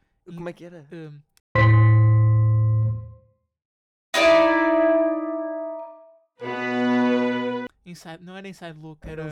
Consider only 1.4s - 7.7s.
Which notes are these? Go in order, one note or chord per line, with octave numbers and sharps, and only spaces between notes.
D#2 A2 C5 C6 B6
D#4 E4 A4 D5
B2 B3 B4